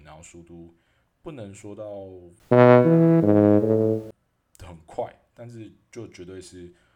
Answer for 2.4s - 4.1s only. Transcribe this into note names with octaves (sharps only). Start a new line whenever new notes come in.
B2
E3
G#2
A2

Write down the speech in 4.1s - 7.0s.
很快，但是就绝对是